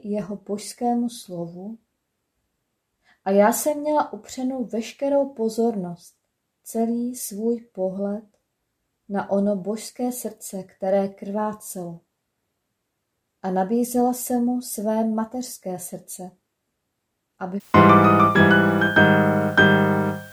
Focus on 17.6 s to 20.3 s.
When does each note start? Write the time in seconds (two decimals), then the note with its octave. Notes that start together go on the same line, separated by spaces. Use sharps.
17.74 G#2 E3 G3 C6
17.89 D6
18.04 D#6
18.20 D6
18.35 G#2 E3 G3 G#6
18.51 F#6
18.81 G6
18.96 G#2 D#3 G3 G6
19.57 G#2 D#3 G3 G6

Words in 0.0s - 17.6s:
jeho božskému slovu, a já jsem měla upřenou veškerou pozornost, celý svůj pohled na ono božské srdce, které krvácelo. A nabízela se mu své mateřské srdce, aby